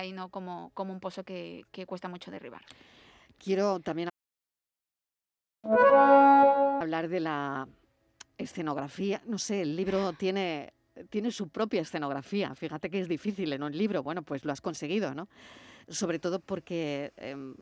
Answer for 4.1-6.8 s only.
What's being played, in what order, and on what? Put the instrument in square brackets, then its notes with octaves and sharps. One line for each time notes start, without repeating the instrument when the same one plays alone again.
[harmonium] A3
B4
C#5
C#4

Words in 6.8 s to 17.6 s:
hablar de la escenografía. No sé, el libro tiene, tiene su propia escenografía. Fíjate que es difícil en un libro. Bueno, pues lo has conseguido, ¿no? Sobre todo porque, em,